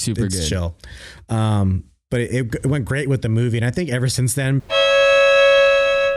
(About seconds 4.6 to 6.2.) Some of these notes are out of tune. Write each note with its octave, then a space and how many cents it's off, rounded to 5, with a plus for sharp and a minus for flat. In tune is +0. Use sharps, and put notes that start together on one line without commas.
C#5 +0 E5 -20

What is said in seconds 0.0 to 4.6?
Super it's good. chill. Um, but it, it went great with the movie, and I think ever since then,